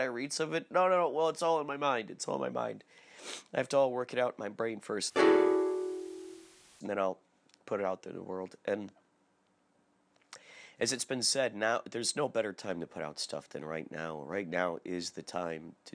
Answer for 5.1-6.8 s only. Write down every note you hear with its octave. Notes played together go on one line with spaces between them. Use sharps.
E4 F#4 G#4 A4 D5